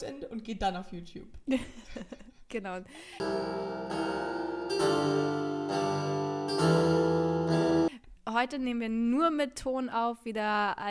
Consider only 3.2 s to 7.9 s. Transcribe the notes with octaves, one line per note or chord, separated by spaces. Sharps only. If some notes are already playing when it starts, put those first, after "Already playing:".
Already playing: C2 A#2 F3 E4 G4
C2 A#2 F3
G4
G2 D3 G3 F4 A4
G2 D3 G3
G4
E2 E3 G3 F4 A4
E2 E3 G3